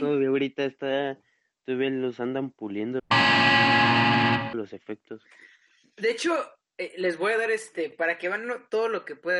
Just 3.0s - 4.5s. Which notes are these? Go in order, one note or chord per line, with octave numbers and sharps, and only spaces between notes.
A#2 C#4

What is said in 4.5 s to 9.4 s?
los efectos. De hecho, eh, les voy a dar este, para que vean lo- todo lo que puede